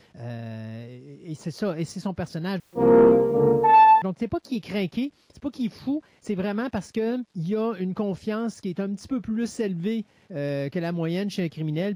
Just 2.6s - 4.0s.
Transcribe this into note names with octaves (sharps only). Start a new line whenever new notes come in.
C2 F3 A#3
C#2 D3 A#3
A5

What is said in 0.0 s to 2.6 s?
Euh, et c'est ça. Et c'est son personnage.